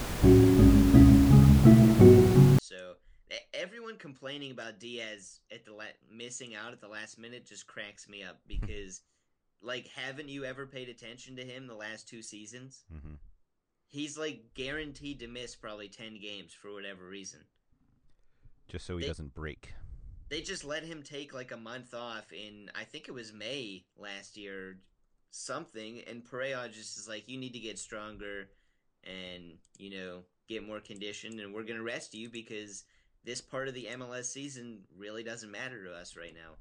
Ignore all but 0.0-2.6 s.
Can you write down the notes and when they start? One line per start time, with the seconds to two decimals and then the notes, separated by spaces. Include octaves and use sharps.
0.22 B1 A2 F#3 C#4 F#4
0.58 A1 G#2 G#3 C#4
0.93 C#2 B2 G#3 C#4 E4
1.29 D2 C#3 G#3
1.64 B2 A3 E4
1.99 G#2 F#3 B3 F#4
2.36 C#3 F#3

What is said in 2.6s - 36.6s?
So everyone complaining about Diaz at the la- missing out at the last minute just cracks me up because, like, haven't you ever paid attention to him the last two seasons? hmm He's like guaranteed to miss probably ten games for whatever reason. Just so he They- doesn't break. They just let him take like a month off in I think it was May last year, something, and Pareja just is like, you need to get stronger, and you know get more conditioned, and we're gonna rest you because this part of the MLS season really doesn't matter to us right now.